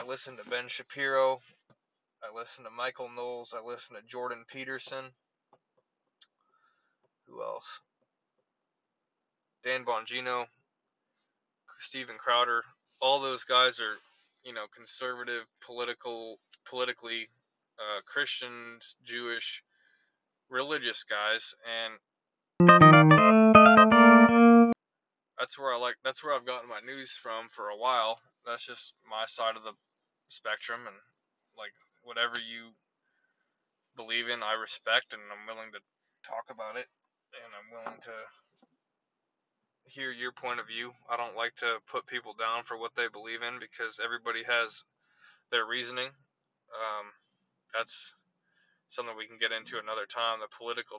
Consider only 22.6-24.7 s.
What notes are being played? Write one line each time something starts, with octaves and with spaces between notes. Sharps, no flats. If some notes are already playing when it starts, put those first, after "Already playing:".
Already playing: F3
C5 D#5
D#3 D#5
D5 F5
D5
A3 C5 D#5
A3 D#5
F5
C5 D#5
A#3 A#4 D5
A#3